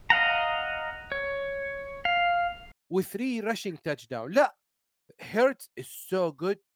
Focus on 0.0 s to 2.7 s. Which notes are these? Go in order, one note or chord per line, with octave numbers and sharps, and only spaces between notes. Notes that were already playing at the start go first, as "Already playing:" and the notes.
D#5 F5 F#5 A#5
C#5
F5